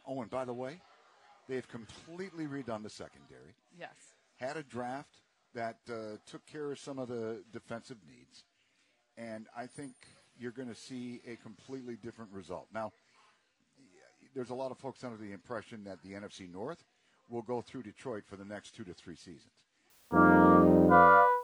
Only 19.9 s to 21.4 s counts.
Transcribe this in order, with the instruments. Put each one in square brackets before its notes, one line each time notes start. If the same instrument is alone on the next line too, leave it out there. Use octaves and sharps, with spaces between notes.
[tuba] F2 [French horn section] G3 D#4 [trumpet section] A#3
[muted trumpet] B4 [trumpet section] D5 F5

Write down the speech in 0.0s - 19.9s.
Oh, and by the way, they have completely redone the secondary. Yes. Had a draft that uh, took care of some of the defensive needs, and I think you're going to see a completely different result. Now, there's a lot of folks under the impression that the NFC North will go through Detroit for the next two to three seasons.